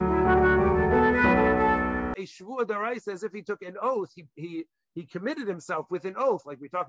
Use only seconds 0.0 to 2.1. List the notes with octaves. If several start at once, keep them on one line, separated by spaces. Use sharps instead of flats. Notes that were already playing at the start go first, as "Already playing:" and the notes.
Already playing: D2 F#3
E4
D2 F#4
G4
F#4
E1 G4
A4
B3 A4
B4
B1
A4
A4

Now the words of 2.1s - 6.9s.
a shvua daraisa as if he took an oath. He he he committed himself with an oath, like we talked